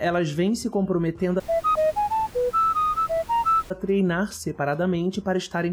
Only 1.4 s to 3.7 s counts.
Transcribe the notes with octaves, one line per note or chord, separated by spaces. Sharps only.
E5
D#6
D#5
G#5
A5
B4
E6
D#6
E6
E5
A#5
E6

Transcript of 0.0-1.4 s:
elas vêm se comprometendo